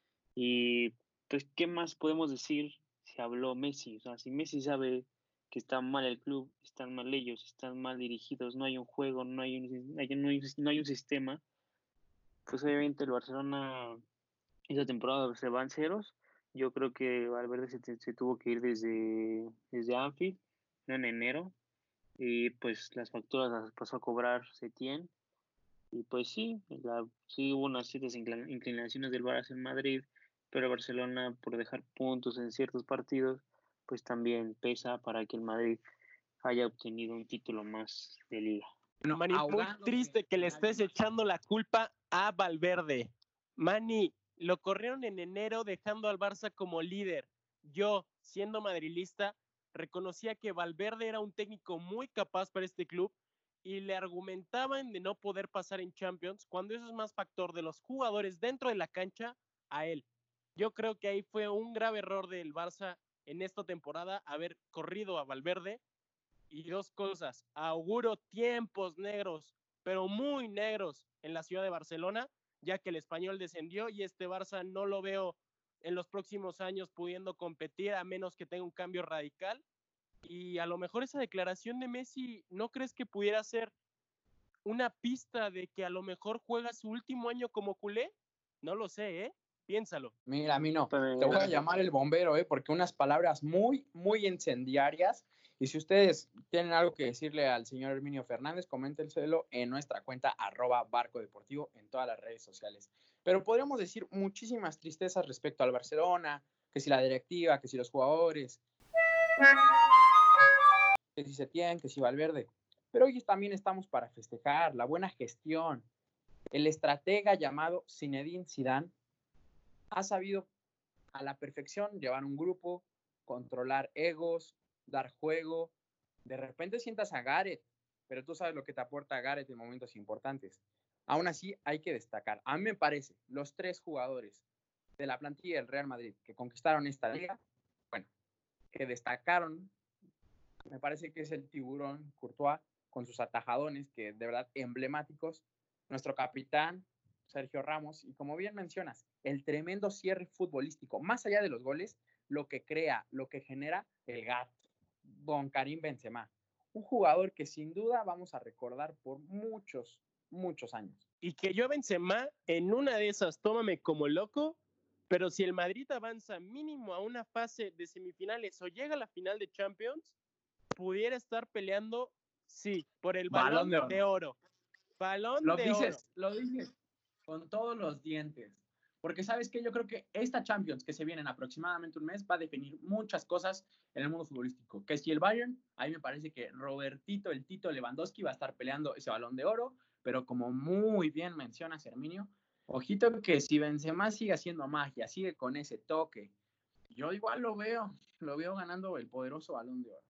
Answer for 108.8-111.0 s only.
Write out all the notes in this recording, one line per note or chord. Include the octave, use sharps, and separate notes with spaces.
E5
C#4
D#6
A#5
C6
D#6
C#5
D6
G5